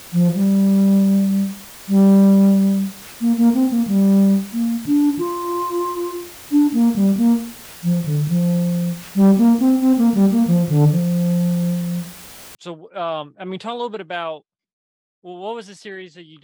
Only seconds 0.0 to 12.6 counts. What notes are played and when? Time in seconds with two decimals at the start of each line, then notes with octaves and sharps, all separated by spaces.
0.13 F3
0.35 G3
1.89 G3
3.21 A#3
3.38 A#3
3.54 C4
3.71 A#3
3.87 G3
4.53 A#3
4.86 D4
5.19 F4
6.52 D4
6.74 A#3
6.96 G3
7.17 A#3
7.83 F3
8.06 D3
8.28 F3
9.16 G3
9.38 A#3
9.60 C4
9.81 C4
9.98 A#3
10.14 G3
10.32 A#3
10.47 F3
10.69 D3
10.92 F3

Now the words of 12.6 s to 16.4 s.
So, um, I mean, talk a little bit about well, what was the series that you?